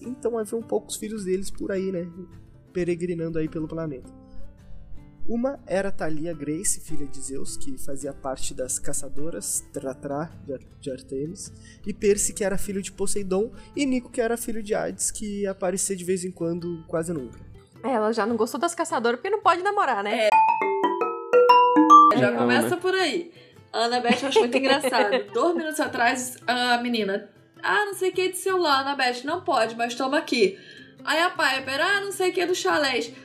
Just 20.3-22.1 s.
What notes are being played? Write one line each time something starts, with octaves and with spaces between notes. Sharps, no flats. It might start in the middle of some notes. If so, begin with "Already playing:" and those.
A5
A#5
G4
F4
A#4
B4
B5
D#4
D6